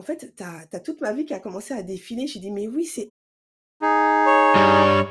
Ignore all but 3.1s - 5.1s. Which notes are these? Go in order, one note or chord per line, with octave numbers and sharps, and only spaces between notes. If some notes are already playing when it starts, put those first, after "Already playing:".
D#4 G#4
C#5
G2 G3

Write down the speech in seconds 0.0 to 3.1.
fait, tu toute ma vie qui a commencé à défiler. J'ai dit, mais oui, c'est